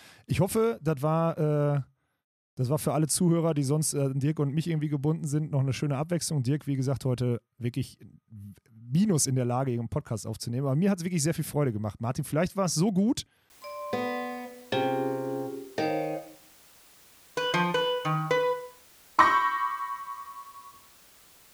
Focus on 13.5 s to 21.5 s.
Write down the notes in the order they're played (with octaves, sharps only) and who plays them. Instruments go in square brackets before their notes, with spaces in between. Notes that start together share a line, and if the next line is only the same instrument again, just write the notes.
[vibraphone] D5 C6
[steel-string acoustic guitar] B3
[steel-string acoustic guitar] C3 [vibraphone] C#4 F4 G#4
[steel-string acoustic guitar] D#3 [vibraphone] C5 C#5 F5
[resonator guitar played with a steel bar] B4
F3
B4
D#3
B4
[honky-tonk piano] B5 C#6 D6 E6 G6 A#6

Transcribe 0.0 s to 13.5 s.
Ich hoffe, das war, äh, das war für alle Zuhörer, die sonst äh, Dirk und mich irgendwie gebunden sind, noch eine schöne Abwechslung. Dirk, wie gesagt, heute wirklich Minus in der Lage, ihren Podcast aufzunehmen. Aber mir hat es wirklich sehr viel Freude gemacht. Martin, vielleicht war es so gut